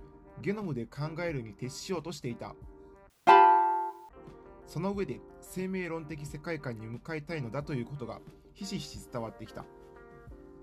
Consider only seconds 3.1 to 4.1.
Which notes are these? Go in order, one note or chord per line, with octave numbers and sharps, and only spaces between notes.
F4 G4 A5 B5